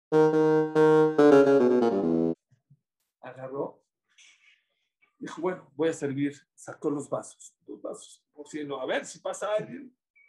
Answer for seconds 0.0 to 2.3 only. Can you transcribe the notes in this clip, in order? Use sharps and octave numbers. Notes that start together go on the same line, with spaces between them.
D#3
D#3
D#3
D3
C#3
C#3
B2
B2
A#2
G2
E2